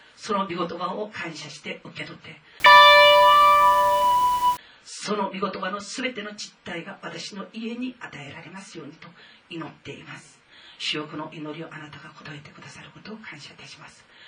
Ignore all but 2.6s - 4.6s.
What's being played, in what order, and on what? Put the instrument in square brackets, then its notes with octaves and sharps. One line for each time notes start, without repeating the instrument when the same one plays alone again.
[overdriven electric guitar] D5 [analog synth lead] B5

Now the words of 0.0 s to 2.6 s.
その御言葉を感謝して受け取って